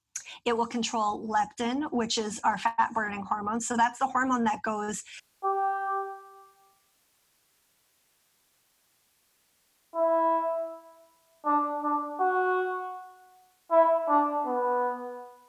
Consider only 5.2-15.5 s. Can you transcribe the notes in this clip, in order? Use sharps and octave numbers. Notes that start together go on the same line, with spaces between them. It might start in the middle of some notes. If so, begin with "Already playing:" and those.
G4
E4
D4
D4
F#4
E4
D4
B3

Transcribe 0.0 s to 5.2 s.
It will control leptin, which is our fat burning hormone. So, that's the hormone that goes